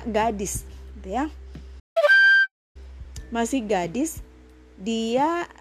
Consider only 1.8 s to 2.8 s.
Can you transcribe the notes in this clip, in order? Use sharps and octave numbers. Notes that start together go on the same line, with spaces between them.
E5
D5
G6